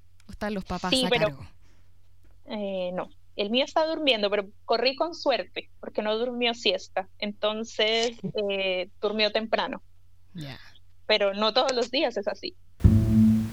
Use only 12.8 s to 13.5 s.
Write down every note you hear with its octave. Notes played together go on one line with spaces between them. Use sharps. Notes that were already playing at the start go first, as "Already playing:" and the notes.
A2